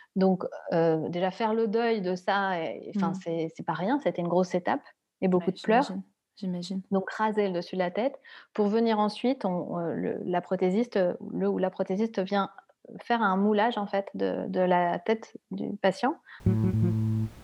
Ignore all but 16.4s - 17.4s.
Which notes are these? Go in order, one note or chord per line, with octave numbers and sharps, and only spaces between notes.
A2 F#3
F#3
A2
F3